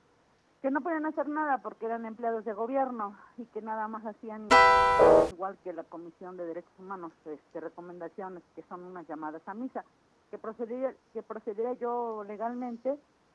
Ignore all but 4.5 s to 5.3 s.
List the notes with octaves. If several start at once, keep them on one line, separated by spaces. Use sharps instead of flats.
G4 B4 E5
E2 A2 D#3